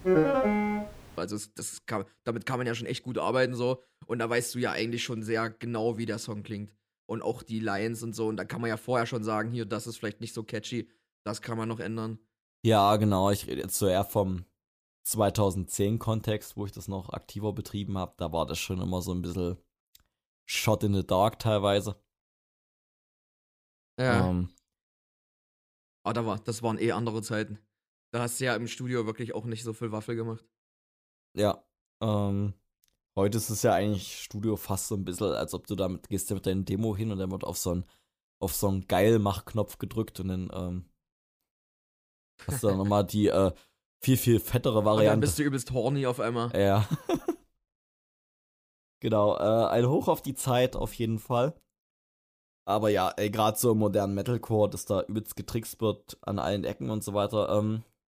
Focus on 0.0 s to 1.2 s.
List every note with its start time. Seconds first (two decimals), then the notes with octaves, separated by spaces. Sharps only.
0.05 F#3
0.14 D#3
0.24 C#4
0.33 C4
0.43 G#3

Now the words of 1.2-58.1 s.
Also das kann, damit kann man ja schon echt gut arbeiten so. Und da weißt du ja eigentlich schon sehr genau, wie der Song klingt. Und auch die Lines und so. Und da kann man ja vorher schon sagen, hier, das ist vielleicht nicht so catchy. Das kann man noch ändern. Ja, genau. Ich rede jetzt so eher vom 2010-Kontext, wo ich das noch aktiver betrieben habe. Da war das schon immer so ein bisschen Shot in the Dark teilweise. Ja. Ähm, Aber da war, das waren eh andere Zeiten. Da hast du ja im Studio wirklich auch nicht so viel Waffel gemacht. Ja. Ähm, heute ist es ja eigentlich Studio fast so ein bisschen, als ob du damit gehst ja mit deinem Demo hin und dann wird auf so einen auf so einen Geil-Mach-Knopf gedrückt und dann ähm, hast du dann nochmal die äh, viel, viel fettere Variante. Und dann bist du übelst horny auf einmal. Ja. genau, äh, ein Hoch auf die Zeit auf jeden Fall. Aber ja, ey, gerade so im modernen Metalcore, dass da übelst getrickst wird an allen Ecken und so weiter, ähm,